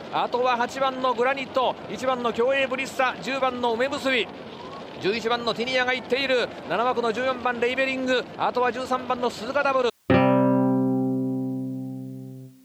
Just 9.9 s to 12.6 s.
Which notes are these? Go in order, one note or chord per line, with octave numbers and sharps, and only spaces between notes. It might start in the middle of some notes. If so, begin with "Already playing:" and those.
C3 G3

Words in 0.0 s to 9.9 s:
あとは8番のグラニット。1番の競泳ブリッサ。10番のウメムスビ。11番のティニアが行っている。7枠の14番レイベリング。あとは13番のスズカダブル。